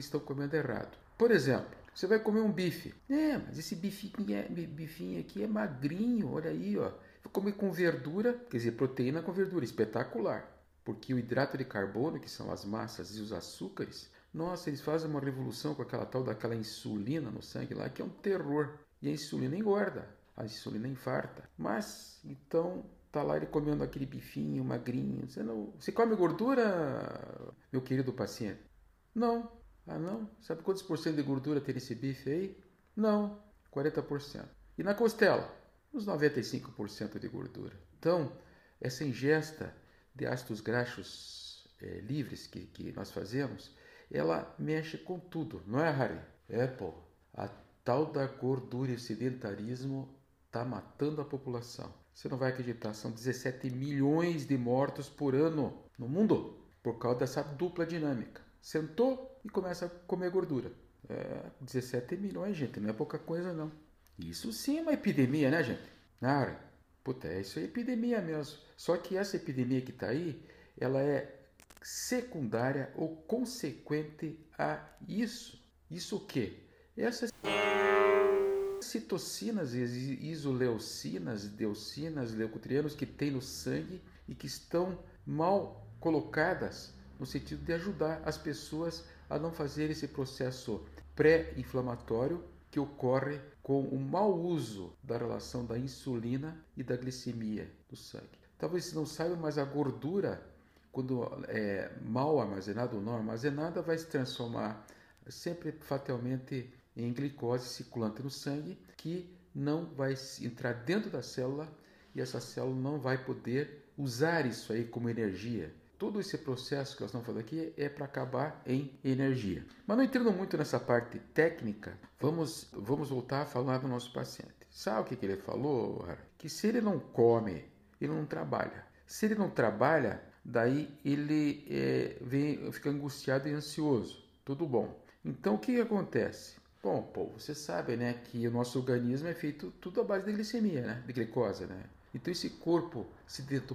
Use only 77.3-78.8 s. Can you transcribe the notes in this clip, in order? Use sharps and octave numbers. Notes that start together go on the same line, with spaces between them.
G#2 G3